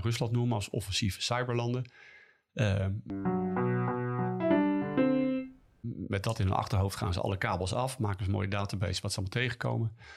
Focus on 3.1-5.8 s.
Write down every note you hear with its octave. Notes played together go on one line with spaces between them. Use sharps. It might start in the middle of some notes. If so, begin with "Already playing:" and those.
Already playing: G2
F#3
B2
B2
F#3
E4
G3 D4
D3
C4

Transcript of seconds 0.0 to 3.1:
Rusland noemen als offensieve cyberlanden. Uh,